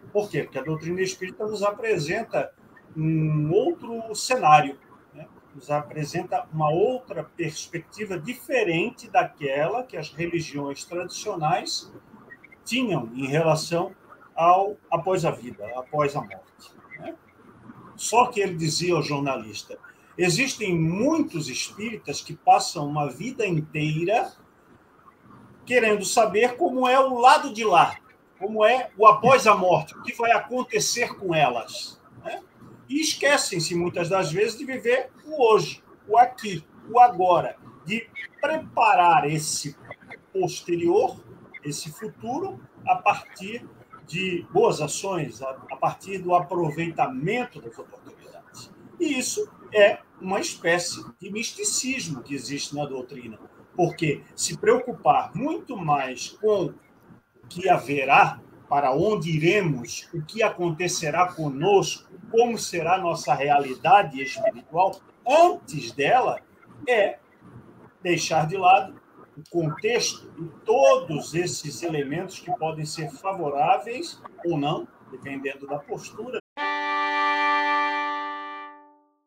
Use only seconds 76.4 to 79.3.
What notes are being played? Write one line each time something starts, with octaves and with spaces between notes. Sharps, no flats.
D4 G4